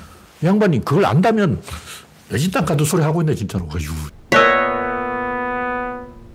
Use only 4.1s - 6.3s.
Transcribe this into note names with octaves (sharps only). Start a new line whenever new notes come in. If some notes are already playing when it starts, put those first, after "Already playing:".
A#2 A3 B3 C#5 D#5 E6 F#6 B6